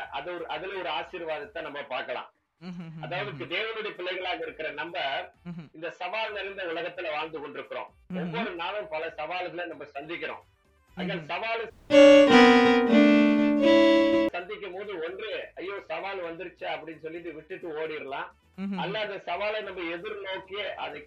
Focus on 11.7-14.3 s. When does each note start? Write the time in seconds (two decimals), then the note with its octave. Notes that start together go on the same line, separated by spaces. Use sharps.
11.91 D4 C#5
12.30 B3 C4 A#4
12.88 A3 D4
13.59 E4 C#5